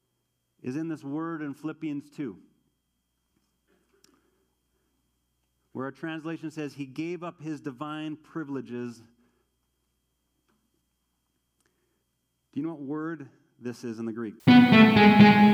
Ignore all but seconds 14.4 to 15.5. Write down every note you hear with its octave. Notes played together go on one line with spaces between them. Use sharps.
B3
A3
G#3
G#3